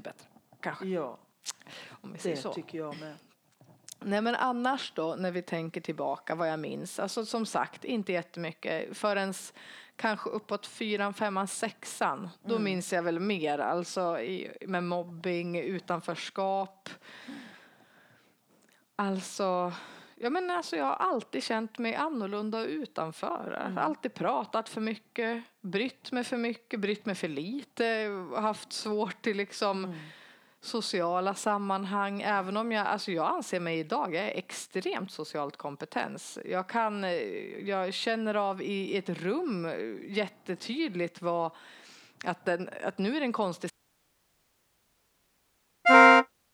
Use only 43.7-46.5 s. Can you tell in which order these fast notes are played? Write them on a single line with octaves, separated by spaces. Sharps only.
F5 C4 A#4